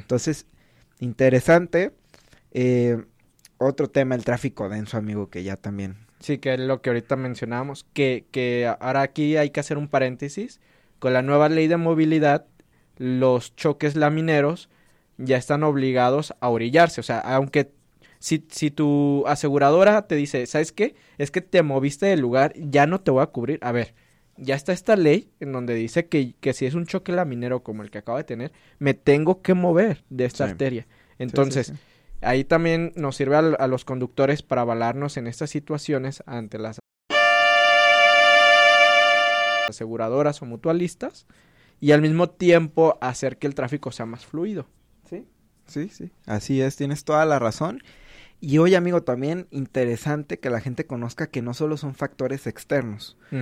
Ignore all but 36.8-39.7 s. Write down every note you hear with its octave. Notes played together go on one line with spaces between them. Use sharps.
D5 F5